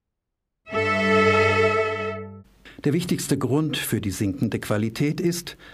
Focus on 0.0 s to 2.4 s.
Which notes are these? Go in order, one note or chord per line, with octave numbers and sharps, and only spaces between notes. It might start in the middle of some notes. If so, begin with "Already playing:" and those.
G2 A4 E5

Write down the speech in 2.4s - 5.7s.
Der wichtigste Grund für die sinkende Qualität ist,